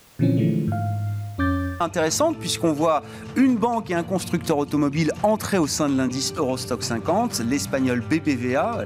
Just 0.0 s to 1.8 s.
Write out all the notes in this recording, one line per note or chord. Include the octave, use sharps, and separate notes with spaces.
A#2 D3 E3 F3 C4 C#4
D3 E3 F3 G#3 A3
G#2 F5
F2 C#4 D6 G6 A6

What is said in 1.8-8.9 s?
intéressante puisqu'on voit une banque et un constructeur automobile entrer au sein de l'indice Eurostock 50, l'espagnol BBVA,